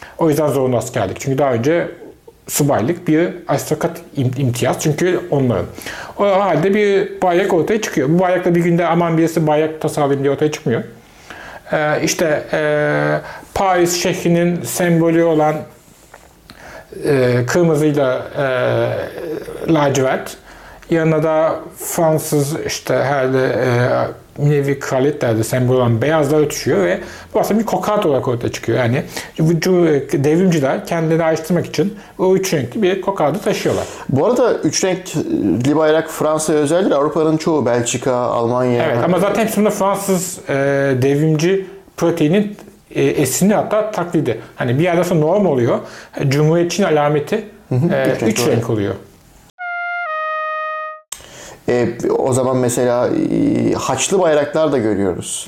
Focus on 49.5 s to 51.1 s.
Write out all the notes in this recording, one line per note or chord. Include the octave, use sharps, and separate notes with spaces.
F5
D#5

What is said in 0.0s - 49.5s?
O yüzden zorunlu askerlik. Çünkü daha önce subaylık bir aristokrat im- imtiyaz. Çünkü onların. O halde bir bayrak ortaya çıkıyor. Bu bayrakla bir günde aman birisi bayrak tasarlayayım diye ortaya çıkmıyor. Ee, işte e, Paris şehrinin sembolü olan e, kırmızıyla e, lacivert. Yanına da Fransız işte herhalde e, nevi kraliyet derdi sembol olan beyazlar ötüşüyor ve bu aslında bir kokat olarak ortaya çıkıyor. Yani cu- devrimciler kendilerini ayrıştırmak için o üç renkli bir kokardı taşıyorlar. Bu arada üç renkli bayrak Fransa'ya özeldir. Avrupa'nın çoğu Belçika, Almanya. Evet ama zaten hepsinde Fransız e, devrimci proteinin e, esini hatta taklidi. Hani bir yerde sonra norm oluyor. Cumhuriyetçinin alameti e, üç renk üç renk oluyor.